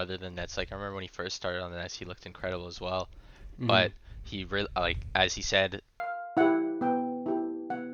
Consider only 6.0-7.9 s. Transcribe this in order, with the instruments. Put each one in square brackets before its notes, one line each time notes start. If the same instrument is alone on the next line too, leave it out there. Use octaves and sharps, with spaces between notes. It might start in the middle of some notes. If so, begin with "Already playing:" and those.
Already playing: [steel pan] F5
E4 G4 F#5
B3 G5
E4 G4
B3 F#5